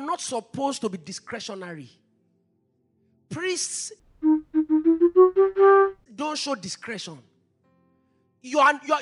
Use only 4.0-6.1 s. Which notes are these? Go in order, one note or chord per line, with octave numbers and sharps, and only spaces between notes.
D#4
D#4
D#4
E4
F4
F#4
G4
G4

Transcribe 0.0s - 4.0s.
not supposed to be discretionary. Priests